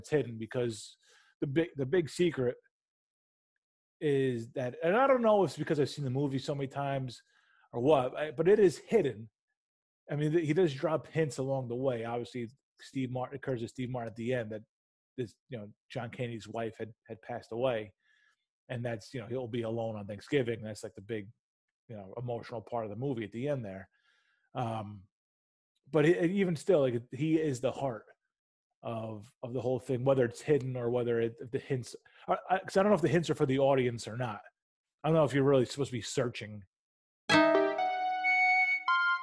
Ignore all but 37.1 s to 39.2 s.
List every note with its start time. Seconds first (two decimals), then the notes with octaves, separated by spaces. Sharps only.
37.29 D#4 E5 G#5
37.55 G4
37.78 F#5
38.24 C#7
38.88 C6 F6